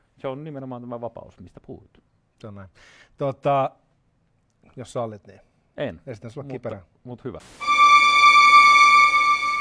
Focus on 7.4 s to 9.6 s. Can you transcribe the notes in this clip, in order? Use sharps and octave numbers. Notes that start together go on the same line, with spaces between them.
D6 C#7